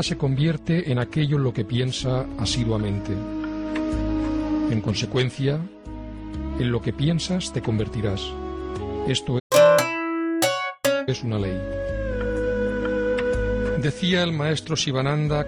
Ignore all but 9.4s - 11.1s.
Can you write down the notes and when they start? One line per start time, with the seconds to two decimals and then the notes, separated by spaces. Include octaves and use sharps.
9.52 E3 D4 C5
9.78 E4
10.42 C#5 F#5
10.85 C#4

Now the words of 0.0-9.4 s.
se convierte en aquello en lo que piensa asiduamente. En consecuencia, en lo que piensas te convertirás. Esto